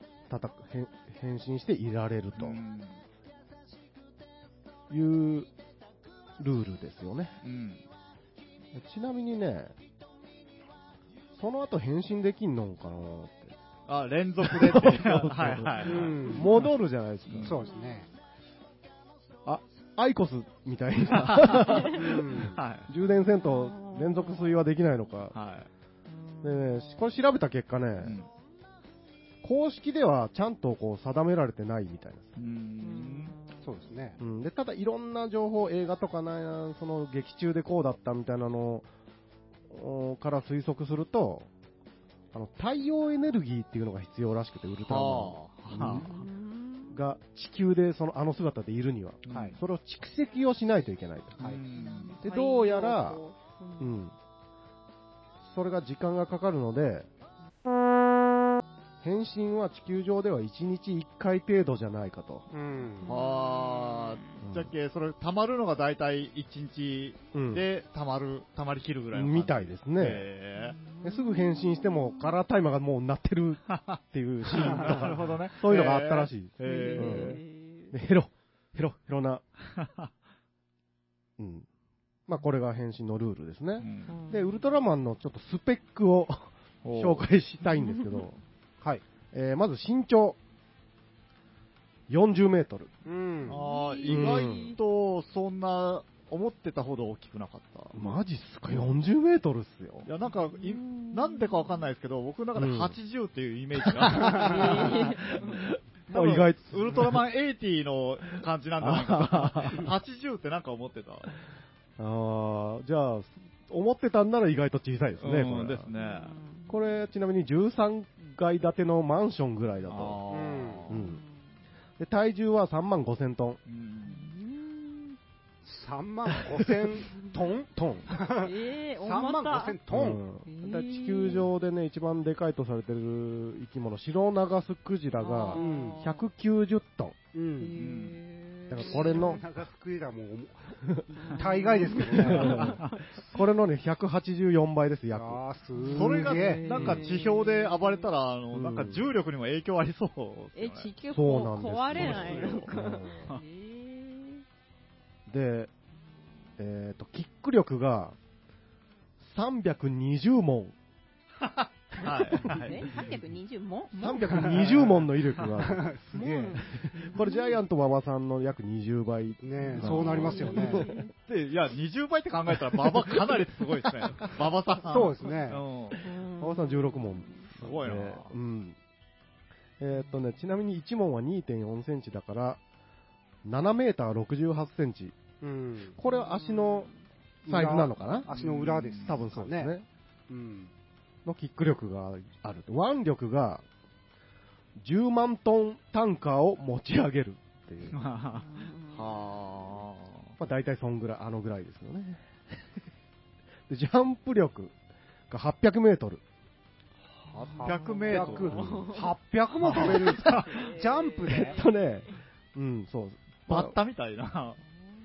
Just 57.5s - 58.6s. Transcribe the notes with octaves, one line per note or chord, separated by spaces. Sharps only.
B3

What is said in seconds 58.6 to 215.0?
変身は地球上では1日1回程度じゃないかと。うん。あうんー、じゃっけ、それ、溜まるのが大体1日うんで溜まる、溜まりきるぐらい。みたいですね。すぐ変身してもカラータイマーがもう鳴ってるっていうシーンとーなるほか、どね。そういうのがあったらしい。へでヘロ、ヘロ、ヘロな。うん。まあこれが変身のルールですー。うね。んで、ウルトラマンのちょっとスペックをお 紹介したいんですけど、はい。えーまず身長。40メートル。うん。あー、意外と、そんな、思ってたほど大きくなかった。マジっすか ?40 メートルっすよい。や、なんか、いなんでかわかんないですけど、僕の中でうん80っていうイメージが。多分あ意外ウルトラマン80の感じなんじゃないかな。80ってなんか思ってた。ああ、じゃあ、思ってたんなら意外と小さいですね、これ。うんですね。これ、ちなみに13 階建てのマンションぐらいだと。うん で、体重は3万5 千トン。うん 3万5千 トン？トン？ええ、3万5千トン？うん地球上でね、一番でかいとされてる生き物、シロナガスクジラがうん190トン。うん。だからこれの、長すくいだもう、大概ですけどね。これのね、184倍です、約。あー、す。それが、なんか地表で暴れたら、あの、うんなんか重力にも影響ありそうえ。地球壊れないのか。うんえで、えっ、と、キック力が 320問。はい。はい。え ?320 も320問の威力が。すげえ。これジャイアント馬場さんの約20倍。ねそうなりますよね。で、いや、20倍って考えたら、馬場かなりすごいですね。馬場さん。そうですねうん。馬場さん16問。すごいなねうん。えーっとね、ちなみに1問は2.4センチだから、7メーター68センチ。うん。これは足のサイズなのかな？足の裏です。多分そうですね。うん。のキック力がある。腕力が 10万トンタンカーを持ち上げる っていう。まはあ大体そんぐらい、あのぐらいですよね。で、ジャンプ力 が800メートル。あ。800メートル？800も飛べるんですか ジャンプで えっとね、うん、そう。バッタみたいな。